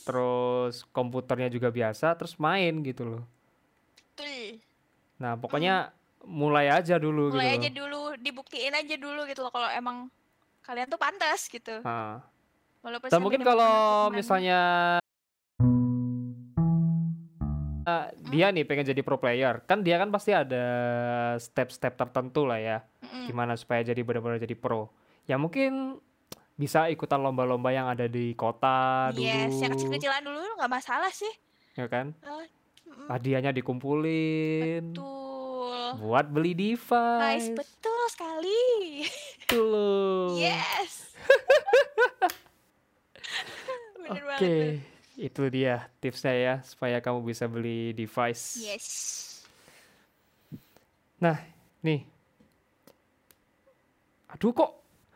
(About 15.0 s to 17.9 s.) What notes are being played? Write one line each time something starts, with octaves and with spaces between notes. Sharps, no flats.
B2 B3
E3
D2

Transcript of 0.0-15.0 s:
terus komputernya juga biasa, terus main gitu loh. Betul. Nah, pokoknya mulai aja dulu Mulai gitu aja loh. dulu, dibuktiin aja dulu gitu loh kalau emang kalian tuh pantas gitu. Nah, Walaupun dan mungkin kalau misalnya